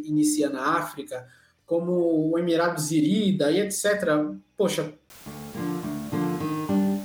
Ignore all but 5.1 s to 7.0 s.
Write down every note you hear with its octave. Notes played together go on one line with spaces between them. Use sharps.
D2
D3 F3 A#3
D2
D3 F3 A#3
D#3
G3 D4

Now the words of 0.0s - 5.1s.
inicia na África, como o Emirado Zirida e etc. Poxa,